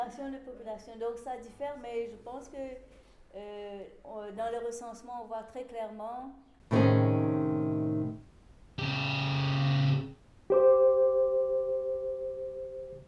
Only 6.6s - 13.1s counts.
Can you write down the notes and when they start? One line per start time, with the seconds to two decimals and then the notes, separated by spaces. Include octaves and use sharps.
6.71 A2 C3 D#3 C#4 D#4 G#4
8.79 C#3 G4
10.50 G4 C5 D6